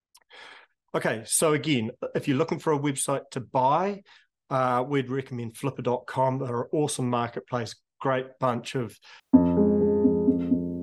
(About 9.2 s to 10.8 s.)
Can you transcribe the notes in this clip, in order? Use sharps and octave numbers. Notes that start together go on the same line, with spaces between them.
F2
G#3
G#3
F2
F2
F2